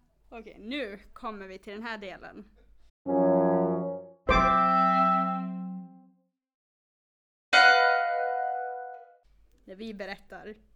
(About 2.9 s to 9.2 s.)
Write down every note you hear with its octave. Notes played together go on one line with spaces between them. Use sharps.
F#2 F3 C#4
F#3 C4 C5 E5 D6
B4 D#5 F5 F#5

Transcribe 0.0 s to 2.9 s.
Okej, nu kommer vi till den här delen.